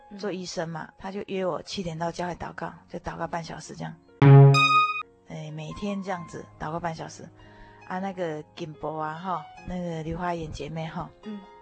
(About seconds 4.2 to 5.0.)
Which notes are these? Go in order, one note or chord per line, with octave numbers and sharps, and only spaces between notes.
C#3
D#6